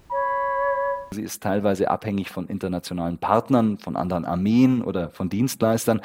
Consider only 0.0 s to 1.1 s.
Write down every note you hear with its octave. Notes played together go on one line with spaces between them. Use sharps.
C#5 B5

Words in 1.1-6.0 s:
Sie ist teilweise abhängig von internationalen Partnern, von anderen Armeen oder von Dienstleistern.